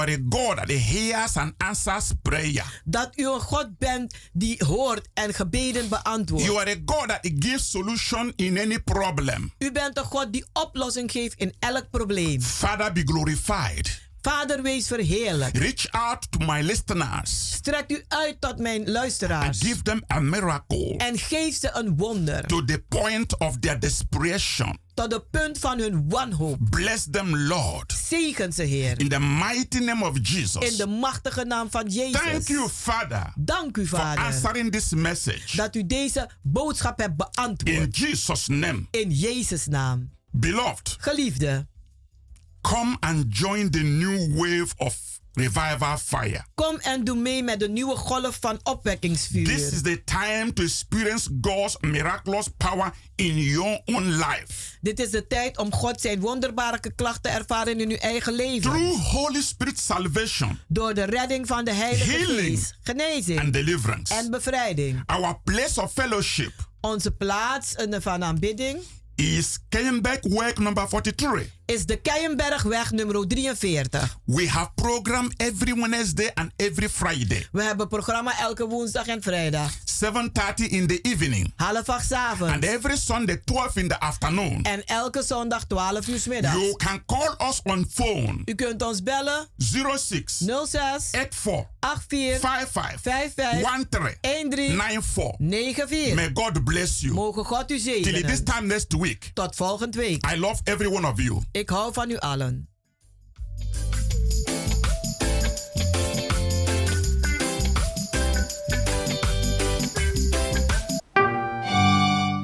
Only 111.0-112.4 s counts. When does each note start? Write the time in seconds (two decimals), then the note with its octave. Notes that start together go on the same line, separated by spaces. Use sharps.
111.16 A#2 G4 G5
111.67 G2 D3 F#5 D6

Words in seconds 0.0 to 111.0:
are a God that hears and answers prayer. dat u een God bent die hoort en gebeden beantwoordt. You are a God that gives solution in any problem. U bent een God die oplossing geeft in elk probleem. Father, be glorified. Vader, wees verheerlijk. Reach out to my listeners Strek u uit tot mijn and luisteraars. give them a miracle En geef ze een wonder. to the point of their desperation. Tot de punt van hun wanhoop. Bless them, Lord, Zegen ze, Heer. in the mighty name of In Jesus. de machtige naam van Jezus. Thank you, Father, Dank u, for Vader. answering this message. Dat u deze boodschap hebt In beantwoord. Jesus' name. In Jezus' naam. Beloved, Geliefde, come and join the new wave of revival fire. kom en doe mee met de nieuwe golf van This opwekkingsvuur. is the time to experience God's miraculous power in your own life. Dit is de tijd om God zijn wonderbaarlijke klachten te ervaren in uw eigen leven. Through Holy Spirit salvation Door de redding van de Heilige Healing. Geest, genezing and deliverance. en bevrijding. Our place of fellowship Onze plaats van aanbidding is Kenberg Work number 43. Is de Keienbergweg nummer 43. We have program every Wednesday and every Friday. We hebben programma elke woensdag en vrijdag. 7.30 in the evening. Half acht 's And avonds. every Sunday 12 in the afternoon. En elke zondag 12 uur 's middags. You can call us on phone U kunt ons bellen 06 06 84 84 55 55 13 13 94. 94. May God bless you. Mogen God u Till this zegenen. time next week. Tot volgende week. I love every one of you. Ik hou van u allen.